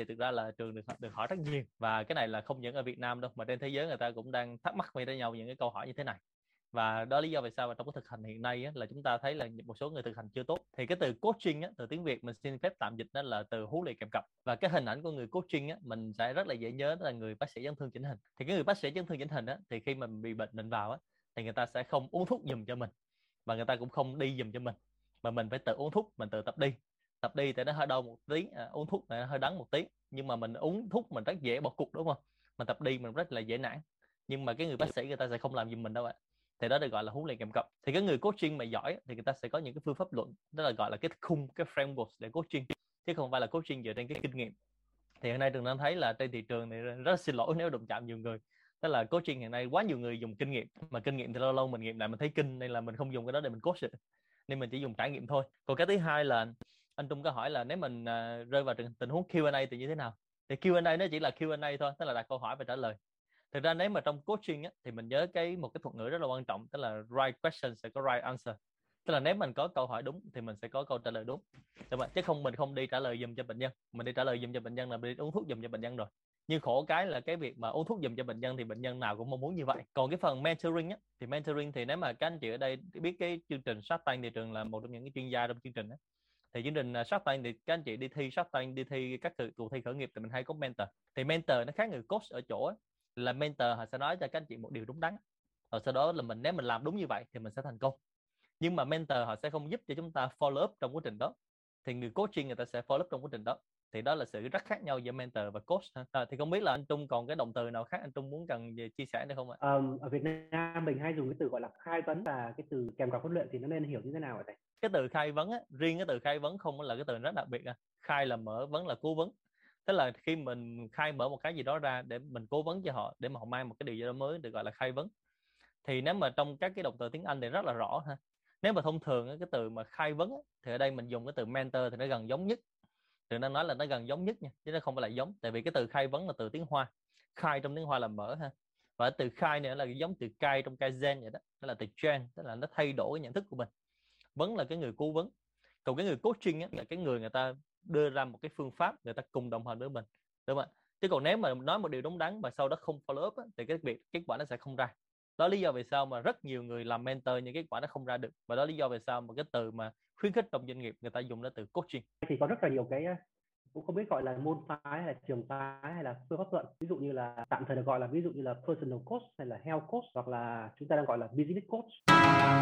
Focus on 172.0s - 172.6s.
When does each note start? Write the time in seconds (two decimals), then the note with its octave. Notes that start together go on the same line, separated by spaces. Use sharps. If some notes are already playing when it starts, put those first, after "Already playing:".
172.08 C#3 E4
172.24 C#3
172.39 C#3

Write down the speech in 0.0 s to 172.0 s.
thực ra là trường được được hỏi rất nhiều. Và cái này là không những ở Việt Nam đâu mà trên thế giới người ta cũng đang thắc mắc với nhau những cái câu hỏi như thế này và đó lý do vì sao mà trong cái thực hành hiện nay á, là chúng ta thấy là một số người thực hành chưa tốt. Thì cái từ coaching á, từ tiếng Việt mình xin phép tạm dịch đó là từ huấn luyện kèm cặp. Và cái hình ảnh của người coaching á, mình sẽ rất là dễ nhớ đó là người bác sĩ chấn thương chỉnh hình. Thì cái người bác sĩ chấn thương chỉnh hình á, thì khi mình bị bệnh mình vào á, thì người ta sẽ không uống thuốc giùm cho mình. Và người ta cũng không đi giùm cho mình. Mà mình phải tự uống thuốc mình tự tập đi. Tập đi thì nó hơi đau một tí à, uống thuốc thì nó hơi đắng một tí. Nhưng mà mình uống thuốc mình rất dễ bỏ cục đúng không? Mình tập đi mình rất là dễ nản. Nhưng mà cái người bác sĩ người ta sẽ không làm giùm mình đâu ạ thì đó được gọi là huấn luyện kèm cặp. Thì cái người coaching mà giỏi thì người ta sẽ có những cái phương pháp luận, đó là gọi là cái khung, cái framework để coaching. Chứ không phải là coaching dựa trên cái kinh nghiệm. Thì hiện nay trường đang thấy là trên thị trường này rất xin lỗi nếu đụng chạm nhiều người. Tức là coaching hiện nay quá nhiều người dùng kinh nghiệm, mà kinh nghiệm thì lâu lâu mình nghiệm lại mình thấy kinh, nên là mình không dùng cái đó để mình coach nên mình chỉ dùng trải nghiệm thôi. Còn cái thứ hai là anh Trung có hỏi là nếu mình à, rơi vào tình huống Q&A thì như thế nào? Thì Q&A nó chỉ là Q&A thôi, tức là đặt câu hỏi và trả lời thực ra nếu mà trong coaching á, thì mình nhớ cái một cái thuật ngữ rất là quan trọng tức là right question sẽ có right answer. Tức là nếu mình có câu hỏi đúng thì mình sẽ có câu trả lời đúng. Đúng chứ không mình không đi trả lời dùm cho bệnh nhân. Mình đi trả lời dùm cho bệnh nhân là mình đi uống thuốc dùm cho bệnh nhân rồi. Nhưng khổ cái là cái việc mà uống thuốc dùm cho bệnh nhân thì bệnh nhân nào cũng mong muốn như vậy. Còn cái phần mentoring á thì mentoring thì nếu mà các anh chị ở đây biết cái chương trình sát tay thị trường là một trong những cái chuyên gia trong chương trình á. Thì chương trình à, sát tay thì các anh chị đi thi sát tay đi thi các cuộc thi khởi nghiệp thì mình hay có mentor. Thì mentor nó khác người coach ở chỗ là mentor họ sẽ nói cho các anh chị một điều đúng đắn rồi sau đó là mình nếu mình làm đúng như vậy thì mình sẽ thành công nhưng mà mentor họ sẽ không giúp cho chúng ta follow up trong quá trình đó thì người coaching người ta sẽ follow up trong quá trình đó thì đó là sự rất khác nhau giữa mentor và coach à, thì không biết là anh Trung còn cái động từ nào khác anh Trung muốn cần chia sẻ nữa không ạ? Um, ở Việt Nam mình hay dùng cái từ gọi là khai vấn và cái từ kèm cặp huấn luyện thì nó nên hiểu như thế nào ạ? Cái từ khai vấn á, riêng cái từ khai vấn không là cái từ rất đặc biệt à. Khai là mở, vấn là cố vấn tức là khi mình khai mở một cái gì đó ra để mình cố vấn cho họ để mà họ mang một cái điều gì đó mới được gọi là khai vấn. Thì nếu mà trong các cái động từ tiếng Anh thì rất là rõ ha. Nếu mà thông thường cái từ mà khai vấn thì ở đây mình dùng cái từ mentor thì nó gần giống nhất. Thì nó nói là nó gần giống nhất nha chứ nó không phải là giống. Tại vì cái từ khai vấn là từ tiếng Hoa. Khai trong tiếng Hoa là mở ha. Và từ khai này là giống từ cai trong cai gen vậy đó. Nó là từ change tức là nó thay đổi cái nhận thức của mình. Vấn là cái người cố vấn. Còn cái người coaching á, là cái người người ta đưa ra một cái phương pháp người ta cùng đồng hành với mình đúng không ạ? Chứ còn nếu mà nói một điều đúng đắn mà sau đó không follow up á, thì cái việc kết quả nó sẽ không ra. Đó lý do vì sao mà rất nhiều người làm mentor nhưng kết quả nó không ra được. Và đó lý do vì sao mà cái từ mà khuyến khích trong doanh nghiệp người ta dùng nó từ coaching. Thì có rất là nhiều cái cũng không biết gọi là môn phái hay là trường phái hay là phương pháp luận. Ví dụ như là tạm thời được gọi là ví dụ như là personal coach hay là health coach hoặc là chúng ta đang gọi là business coach.